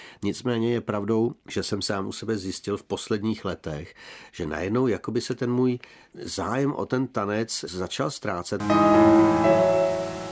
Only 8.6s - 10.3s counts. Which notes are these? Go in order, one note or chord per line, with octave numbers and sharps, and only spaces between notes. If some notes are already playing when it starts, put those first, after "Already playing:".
Already playing: G#2
E3 D#5
A2
E3
F#3 E5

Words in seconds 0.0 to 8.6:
Nicméně je pravdou, že jsem sám u sebe zjistil v posledních letech, že najednou jakoby se ten můj zájem o ten tanec začal ztrácet.